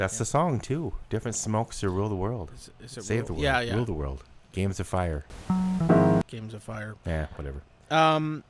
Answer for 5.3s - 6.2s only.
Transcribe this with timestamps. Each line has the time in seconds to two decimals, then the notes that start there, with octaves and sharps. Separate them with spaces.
5.50 F#3
5.80 E3
5.89 G#2 D#3 F3 G#3 C4 E4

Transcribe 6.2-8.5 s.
Games of Fire. Yeah, whatever. Um,